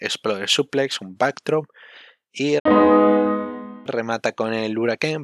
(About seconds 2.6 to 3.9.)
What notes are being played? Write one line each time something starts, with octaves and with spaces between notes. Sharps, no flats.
G#3 B3 D#4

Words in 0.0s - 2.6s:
Explorer Suplex, un backdrop y